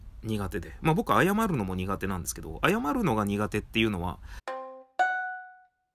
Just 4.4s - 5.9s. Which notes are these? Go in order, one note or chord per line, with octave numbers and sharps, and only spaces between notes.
C4
F#5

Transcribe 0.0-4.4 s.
苦手で。まあ僕謝るのも苦手なんですけど、謝るのが苦手っていうのは、